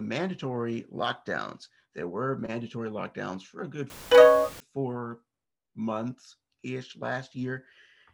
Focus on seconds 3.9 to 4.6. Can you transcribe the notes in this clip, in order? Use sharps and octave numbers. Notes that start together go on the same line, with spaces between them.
C#4 B4 C#5 D#5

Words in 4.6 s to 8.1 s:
four months ish last year.